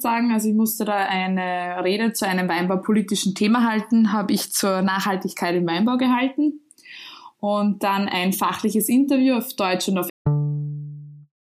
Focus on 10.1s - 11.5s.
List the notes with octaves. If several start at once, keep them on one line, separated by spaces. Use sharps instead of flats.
D3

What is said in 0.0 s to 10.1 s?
sagen. Also ich musste da eine Rede zu einem weinbaupolitischen Thema halten, habe ich zur Nachhaltigkeit im Weinbau gehalten und dann ein fachliches Interview auf Deutsch und auf